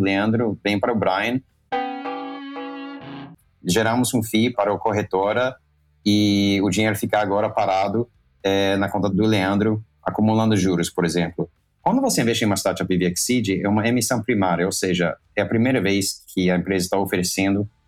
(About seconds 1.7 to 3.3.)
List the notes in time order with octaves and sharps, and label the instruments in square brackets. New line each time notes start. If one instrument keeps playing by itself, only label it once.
[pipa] B3 G5 [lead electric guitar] C#4
[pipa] E3 G4
E3
[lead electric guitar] E2 C#3